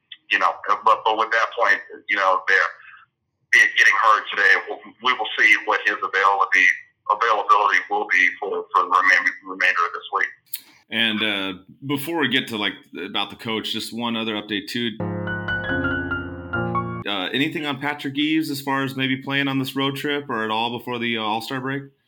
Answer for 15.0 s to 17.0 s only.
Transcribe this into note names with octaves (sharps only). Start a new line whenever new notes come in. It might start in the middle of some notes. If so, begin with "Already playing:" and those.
Already playing: G#2 F3
F#6
F#6
G#6
F2 C#3 F3 F#6
F6
F#6
F6
A#2 F3 F6
C#6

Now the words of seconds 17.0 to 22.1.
Uh, anything on Patrick Eaves as far as maybe playing on this road trip or at all before the uh, All Star break?